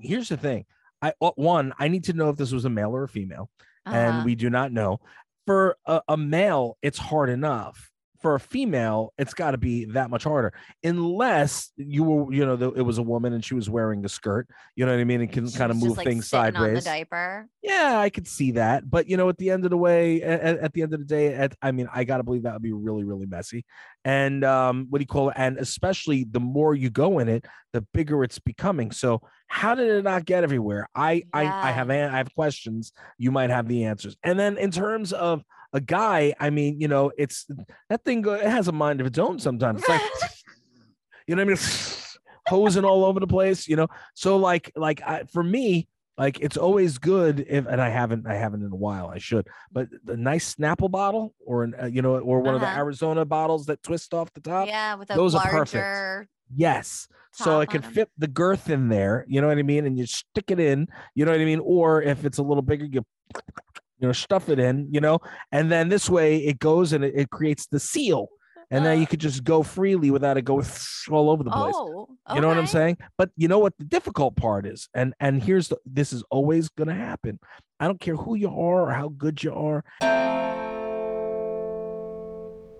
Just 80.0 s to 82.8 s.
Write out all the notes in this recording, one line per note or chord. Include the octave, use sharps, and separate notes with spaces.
F3 A3 C4 A#5